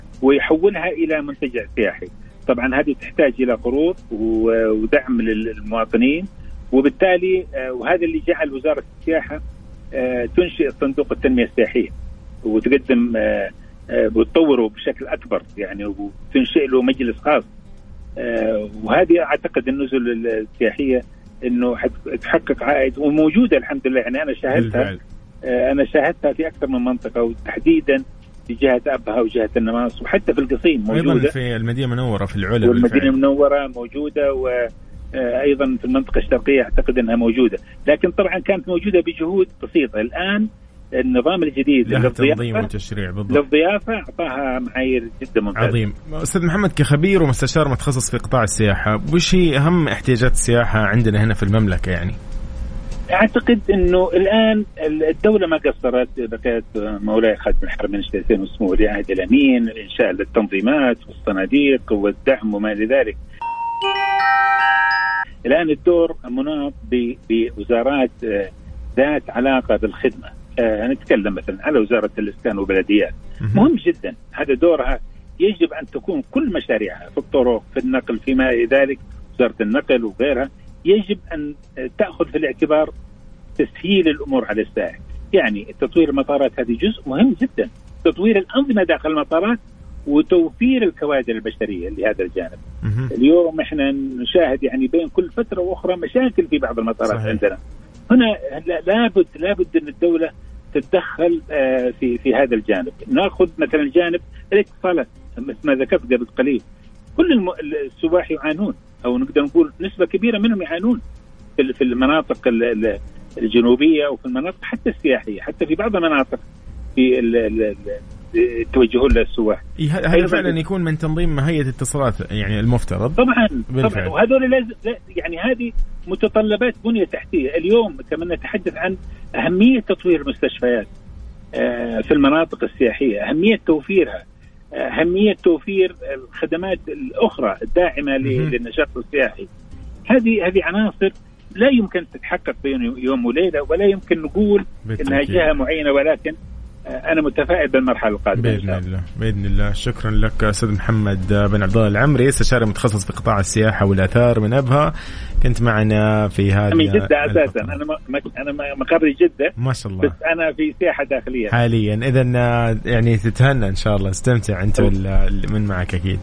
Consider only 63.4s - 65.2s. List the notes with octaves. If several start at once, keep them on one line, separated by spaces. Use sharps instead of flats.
A#5
G4 D#7 F#7
G5 B6
E6 G6 A#6
A#5 G#6 F#7
A6